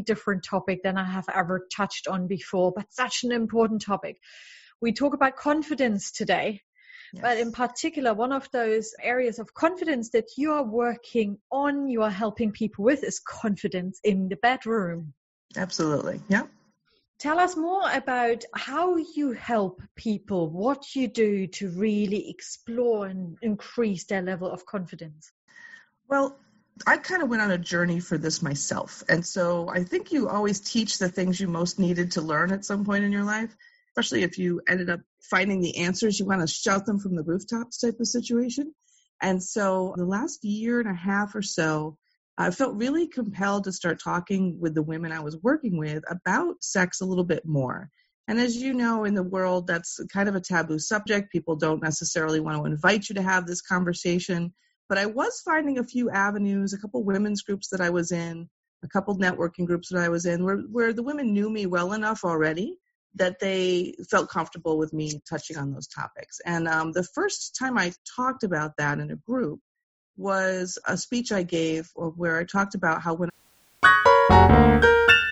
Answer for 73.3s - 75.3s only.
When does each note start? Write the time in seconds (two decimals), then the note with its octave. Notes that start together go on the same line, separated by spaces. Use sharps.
73.83 C#6 D#6 F#6 G#6 A#6
74.05 A#4 C#5 B5
74.30 F1 F#4 G#5 A#5
74.49 D2 A#3
74.82 A#4 G6
75.08 F6 F#6 A6 E7 F7